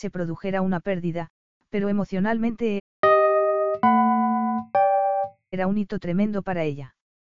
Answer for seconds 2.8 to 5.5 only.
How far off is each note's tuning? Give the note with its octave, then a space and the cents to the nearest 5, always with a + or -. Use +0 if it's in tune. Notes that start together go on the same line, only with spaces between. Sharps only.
G4 +0 D#5 +0
A3 +30 F#5 +0 B5 +20
D5 -30 G5 +5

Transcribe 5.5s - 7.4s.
era un hito tremendo para ella.